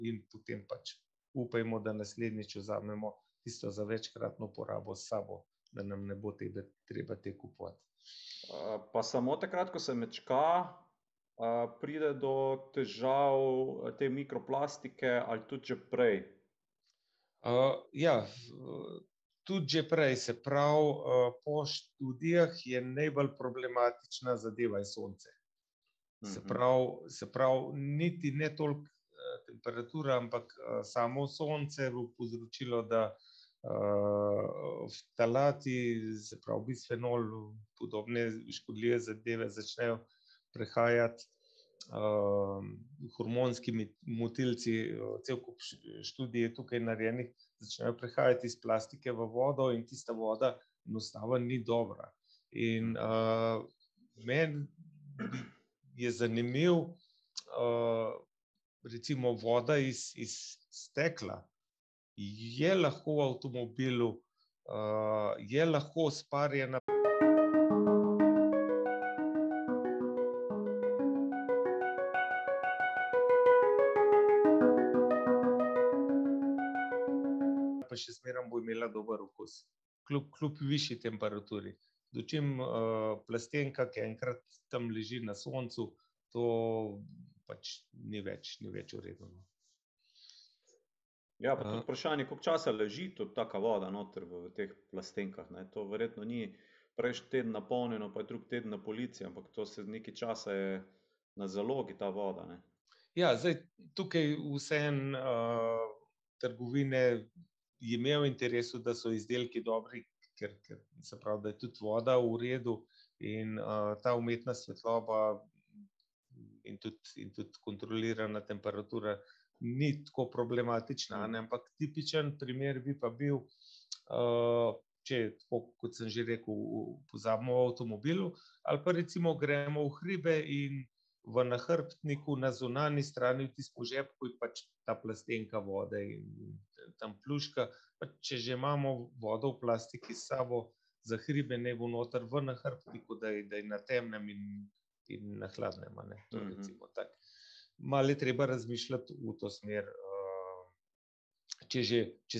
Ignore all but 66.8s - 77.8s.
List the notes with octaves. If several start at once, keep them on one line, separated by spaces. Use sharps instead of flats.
G#4
D#5
D#4
D#5
D#4
G#3
G#3
G#3
D#4
D#4
C#5
B4
F#5
F#5
D#4
D#4
F#5
B3
F#4
B3
B4
B4
G#3
B4
B4
C#4
C#4
F#5
B4
F#4
F#5
C#5
F#5
F#5
C#5
F#5
F#5
F#5
B4
B4
B4
G#4
C#5
G#4
G#4
G#4
D#4
B3
F#4
B3
D#5
B3
B3
D#5
B4
C#4
C#4
C#4
C#4
F#5
F#5
B4
C#4
C#4
C#4
C#4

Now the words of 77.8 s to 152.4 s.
pa še zmeraj bo imela dober okus, kljub, višji temperaturi. Dočim uh, plastenka, ki enkrat tam leži na soncu, to pač ni več, ni več uredno. Ja, pa tudi vprašanje, koliko časa leži tudi taka voda noter v, v teh plastenkah. Ne? To verjetno ni prejšnji teden napolnjeno, pa je drugi teden na policiji, ampak to se nekaj časa je na zalogi ta voda. Ne? Ja, zdaj tukaj vsem uh, trgovine je imel interes, da so izdelki dobri, ker, ker se pravi, da je tudi voda v redu in uh, ta umetna svetloba in tudi, in tudi kontrolirana temperatura ni tako problematična. Ne? Ampak tipičen primer bi pa bil, uh, če, tako, kot sem že rekel, pozabimo v avtomobilu, ali pa recimo gremo v hribe in v nahrbtniku na zunanji strani, v tistem žepku, je pač ta plastenka vode in tam pluška. Pa če že imamo vodo v plastiki s sabo, za hribe ne bo noter v nahrbtniku, da je, da je na temnem in, in na hladnem. To recimo tako malo je treba razmišljati v to smer, uh, če, že, če